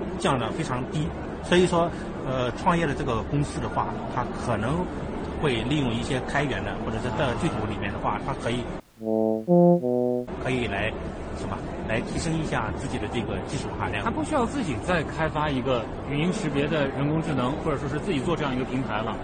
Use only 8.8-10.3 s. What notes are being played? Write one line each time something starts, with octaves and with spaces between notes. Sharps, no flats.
A2
F3
B2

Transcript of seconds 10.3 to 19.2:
可以来什么来提升一下自己的这个技术含量。它不需要自己再开发一个语音识别的人工智能，或者说是自己做这样一个平台了。